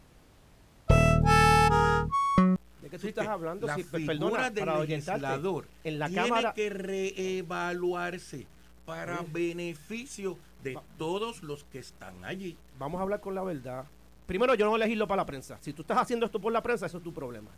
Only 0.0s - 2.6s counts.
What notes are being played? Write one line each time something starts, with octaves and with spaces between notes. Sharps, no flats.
D#1 E5
A4 G#5
G#4 A#4
C#6
F#3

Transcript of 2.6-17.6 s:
¿De qué tú estás hablando? La Si- figura perdona, del para legislador en la tiene Cámara- que reevaluarse para beneficio de Va- todos los que están allí. Vamos a hablar con la verdad. Primero, yo no legislo para la prensa. Si tú estás haciendo esto por la prensa, eso es tu problema.